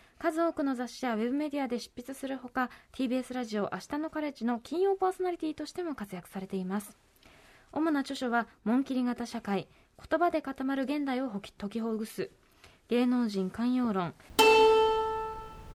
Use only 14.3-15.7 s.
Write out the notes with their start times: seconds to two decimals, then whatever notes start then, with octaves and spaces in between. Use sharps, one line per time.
14.39 A4